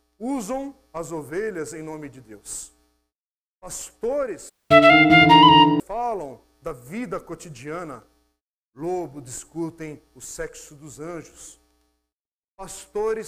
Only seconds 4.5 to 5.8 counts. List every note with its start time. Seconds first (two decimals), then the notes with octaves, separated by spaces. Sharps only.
4.70 D3 E5
4.82 E5
4.90 D#3 F5
5.10 E3 F5
5.21 D3
5.29 D#3 A#5
5.43 B5
5.49 D3 A#5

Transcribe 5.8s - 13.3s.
falam da vida cotidiana. Lobo discutem o sexo dos anjos. Pastores